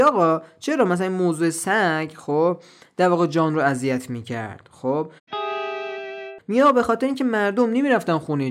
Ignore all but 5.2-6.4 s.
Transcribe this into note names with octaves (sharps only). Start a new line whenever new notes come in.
G4 G#4 E5